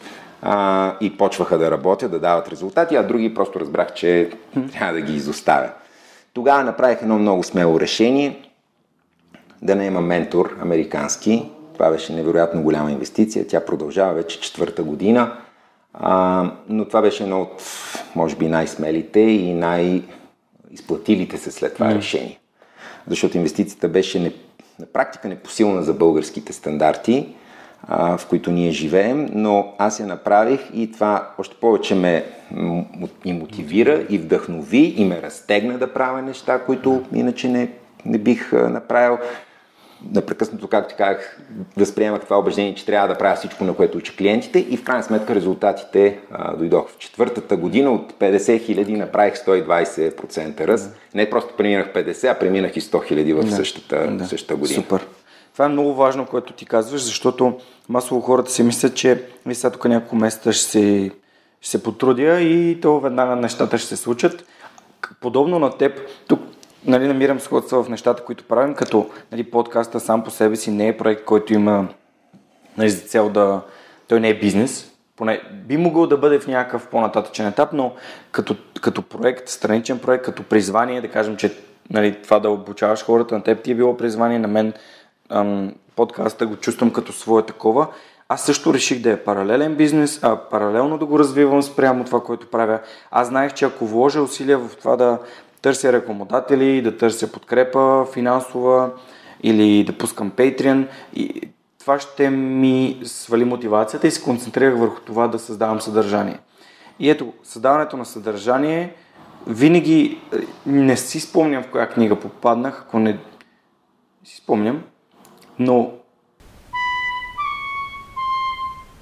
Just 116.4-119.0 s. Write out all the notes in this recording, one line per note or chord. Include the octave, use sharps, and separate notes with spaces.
B5
D6
C#6
C6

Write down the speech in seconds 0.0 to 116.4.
а, и почваха да работят, да дават резултати, а други просто разбрах, че трябва да ги изоставя. Тогава направих едно много смело решение да не има ментор американски. Това беше невероятно голяма инвестиция. Тя продължава вече четвърта година. А, но това беше едно от, може би, най-смелите и най- изплатилите се след това mm. решение. Защото инвестицията беше не, на практика непосилна за българските стандарти, а, в които ние живеем, но аз я направих и това още повече ме и мотивира, и вдъхнови, и ме разтегна да правя неща, които иначе не, не бих направил непрекъснато, както ти казах, възприемах това убеждение, че трябва да правя всичко, на което уча клиентите и в крайна сметка резултатите а, дойдох в четвъртата година от 50 хиляди направих 120% ръст. Не просто преминах 50, а преминах и 100 хиляди в същата, да. същата година. Супер. Това е много важно, което ти казваш, защото масово хората си мислят, че ви сега тук няколко месеца ще се, ще се потрудя и то веднага нещата ще се случат. Подобно на теб, тук нали, намирам сходство в нещата, които правим, като нали, подкаста сам по себе си не е проект, който има нали, за цел да... Той не е бизнес, поне би могъл да бъде в някакъв по-нататъчен етап, но като, като проект, страничен проект, като призвание, да кажем, че нали, това да обучаваш хората, на теб ти е било призвание, на мен ам, подкаста го чувствам като свое такова. Аз също реших да е паралелен бизнес, а паралелно да го развивам спрямо това, което правя. Аз знаех, че ако вложа усилия в това да търся рекламодатели, да търся подкрепа финансова или да пускам Patreon. И това ще ми свали мотивацията и се концентрирах върху това да създавам съдържание. И ето, създаването на съдържание винаги е, не си спомням в коя книга попаднах, ако не си спомням, но